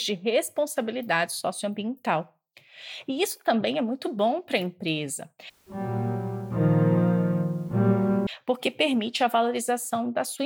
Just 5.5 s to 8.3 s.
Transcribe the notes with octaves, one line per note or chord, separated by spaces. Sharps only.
A#2 F#3 G3
A#2 D#3 F3
A#2 F#3 G3